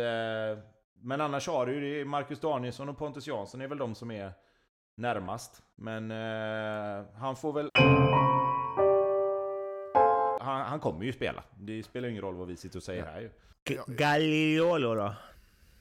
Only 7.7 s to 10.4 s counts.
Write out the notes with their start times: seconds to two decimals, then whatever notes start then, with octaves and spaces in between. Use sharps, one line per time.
7.75 F1 C#3 C5 D7 D#7 F#7
8.13 A#5 B5 C#6
8.77 G4 D5
9.95 A4 C5 F5 G#5